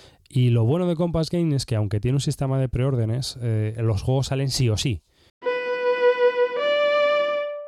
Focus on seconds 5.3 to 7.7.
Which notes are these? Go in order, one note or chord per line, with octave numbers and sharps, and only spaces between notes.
B4
D5